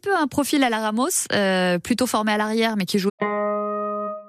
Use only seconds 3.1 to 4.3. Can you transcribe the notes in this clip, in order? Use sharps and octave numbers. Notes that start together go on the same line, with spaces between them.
G#3 D#5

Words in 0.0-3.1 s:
peu un profil à la Ramos, euh, plutôt formé à l'arrière mais qui joue